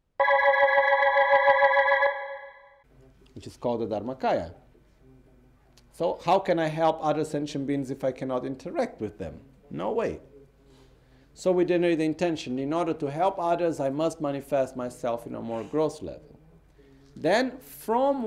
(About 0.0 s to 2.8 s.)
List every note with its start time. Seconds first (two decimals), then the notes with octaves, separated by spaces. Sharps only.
0.20 C#5 G#5 B5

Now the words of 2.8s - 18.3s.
which is called the Dharmakaya. So, how can I help other sentient beings if I cannot interact with them? No way. So, we generate the intention in order to help others, I must manifest myself in a more gross level. Then, from